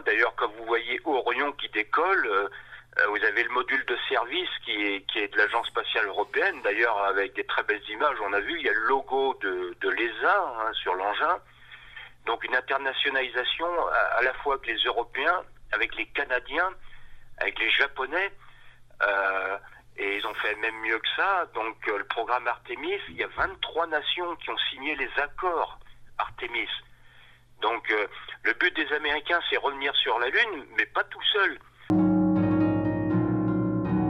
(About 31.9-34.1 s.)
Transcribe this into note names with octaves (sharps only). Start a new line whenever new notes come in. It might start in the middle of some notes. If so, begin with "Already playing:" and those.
Already playing: G#1 G#2 F#3 D#4 F4
C#4
A#1 G#2 F3 C#4
D#4
C#4
D#4
D#4
B1 A#2 F3 F4
F4
D#2 D#3 F#3 D#4